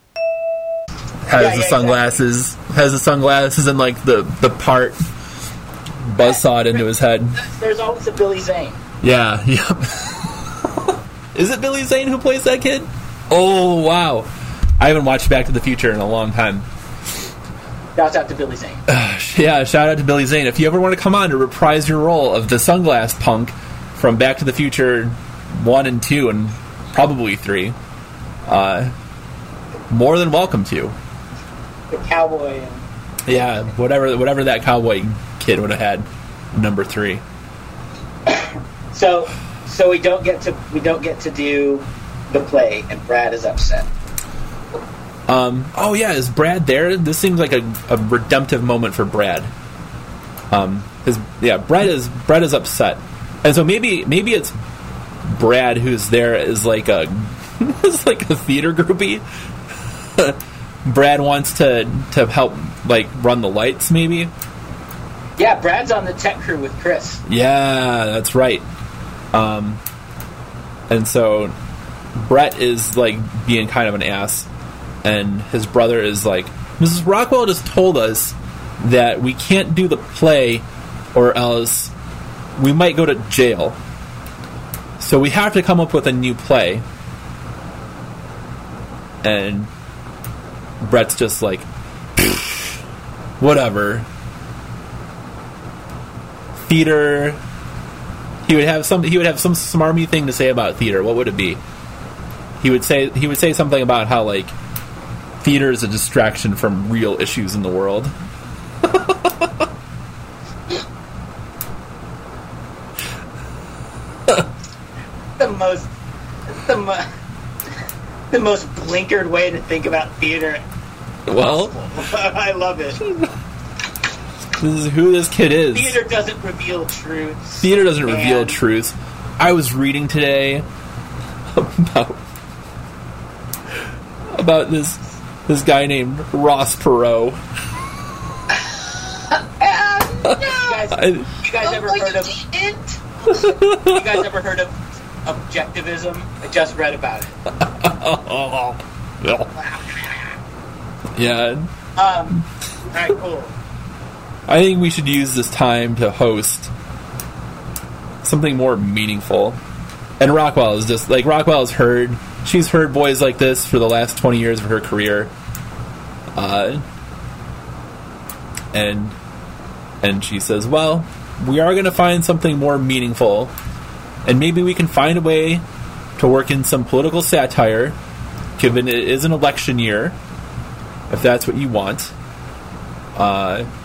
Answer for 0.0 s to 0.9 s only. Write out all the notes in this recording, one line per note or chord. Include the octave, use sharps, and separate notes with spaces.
E5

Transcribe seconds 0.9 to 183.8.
has Yeah, the yeah, sunglasses, has the sunglasses and like the the part buzzsawed into his head. There's always a Billy Zane. Yeah, yep. Is it Billy Zane who plays that kid? Oh wow, I haven't watched Back to the Future in a long time. Shout out to Billy Zane. Yeah, shout out to Billy Zane. If you ever want to come on to reprise your role of the sunglass punk from Back to the Future one and two and probably three, uh, more than welcome to. The cowboy. And, Yeah, whatever whatever that cowboy kid would have had, number three. so so we don't get to we don't get to do the play, and Brad is upset. Um, oh yeah, is Brad there? This seems like a, a redemptive moment for Brad. Um, his yeah, Brad is Brad is upset, and so maybe maybe it's Brad who's there is like a is like a theater groupie. Brad wants to to help like run the lights, maybe. Yeah, Brad's on the tech crew with Chris. Yeah, that's right. Um, and so Brett is like being kind of an ass, and his brother is like, Mrs. Rockwell just told us that we can't do the play, or else we might go to jail. So we have to come up with a new play. And Brett's just like, whatever. Theater. He would have some he would have some smarmy thing to say about theater. What would it be? He would say he would say something about how like theater is a distraction from real issues in the world. The most the mo- the most blinkered way to think about theater. well I love it. this is who this kid is Theater doesn't reveal truths. theater doesn't reveal And- truths i was reading today about about this this guy named ross perot You guys, you guys ever Oh, heard of you guys ever heard of objectivism? I just read about it. yeah Um, all right, cool. I think we should use this time to host something more meaningful. And Rockwell is just like Rockwell has heard. She's heard boys like this for the last twenty years of her career, uh, and and she says, "Well, we are going to find something more meaningful, and maybe we can find a way to work in some political satire, given it is an election year, if that's what you want." Uh,